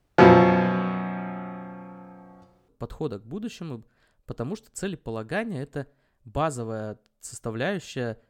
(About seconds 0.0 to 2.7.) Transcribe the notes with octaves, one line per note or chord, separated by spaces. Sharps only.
F#2 B2 F3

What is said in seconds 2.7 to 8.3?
подхода к будущему, потому что целеполагание– это базовая составляющая